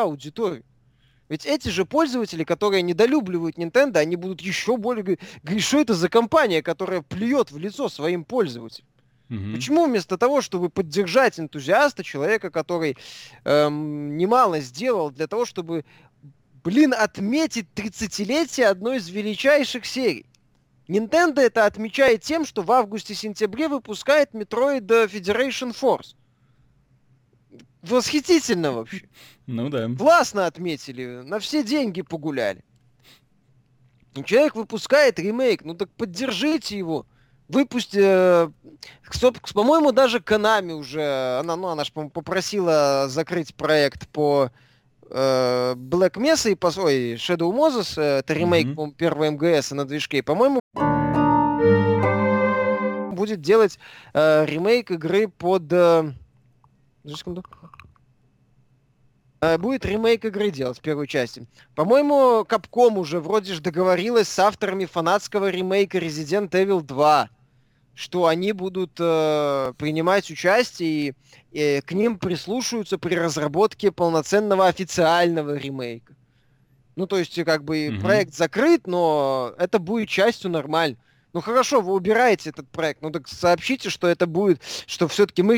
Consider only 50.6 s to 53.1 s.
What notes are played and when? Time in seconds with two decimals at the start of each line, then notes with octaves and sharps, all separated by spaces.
50.76 D2 A#2 D#3 D4 C#5 B5
51.13 D4 A#5 D#6
51.61 G#2 G3 A#4
52.03 G3 G#3 C5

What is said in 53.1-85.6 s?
будет делать э, ремейк игры под... э, секунду. Э, будет ремейк игры делать, первой части. По-моему, Capcom уже вроде же договорилась с авторами фанатского ремейка Resident Evil 2, что они будут э, принимать участие и, и к ним прислушаются при разработке полноценного официального ремейка. Ну, то есть, как бы Мгм. проект закрыт, но это будет частью нормально. Ну хорошо, вы убираете этот проект, ну так сообщите, что это будет, что все-таки мы